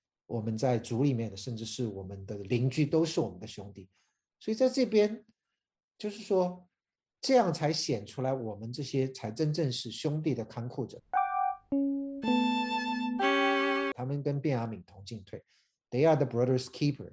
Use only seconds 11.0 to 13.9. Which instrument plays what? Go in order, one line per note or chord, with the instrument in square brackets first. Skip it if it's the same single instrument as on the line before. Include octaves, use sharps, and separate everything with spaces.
[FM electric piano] F#5 G5 D6
C#4
[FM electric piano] A3 B3 [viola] A5
[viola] C#4 G4 [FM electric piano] G5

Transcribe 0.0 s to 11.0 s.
我们在族里面的，甚至是我们的邻居都是我们的兄弟。所以在这边就是说。这样才显出来，我们这些才真正是兄弟的看护者。